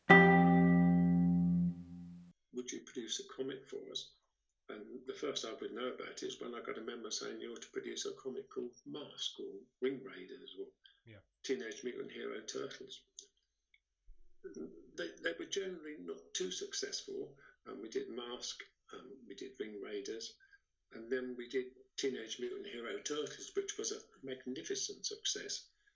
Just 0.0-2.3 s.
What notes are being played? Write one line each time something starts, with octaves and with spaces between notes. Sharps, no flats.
F2 G4